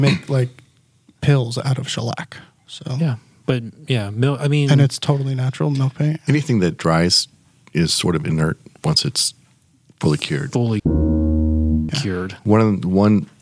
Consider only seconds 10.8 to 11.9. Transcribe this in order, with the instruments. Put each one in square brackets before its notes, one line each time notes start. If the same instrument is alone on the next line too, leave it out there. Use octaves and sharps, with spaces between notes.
[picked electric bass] D#2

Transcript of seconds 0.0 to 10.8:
make like pills out of shellac. So Yeah, but yeah, milk. I mean, and it's totally natural milk paint. Anything that dries is sort of inert once it's fully cured. fully